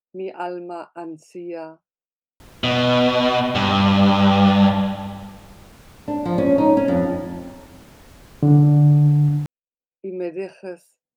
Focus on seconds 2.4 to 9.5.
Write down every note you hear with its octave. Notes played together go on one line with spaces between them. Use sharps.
B2
G2
D4
F3
C#4
D#4
C#4
F2
D3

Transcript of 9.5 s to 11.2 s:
y me dejes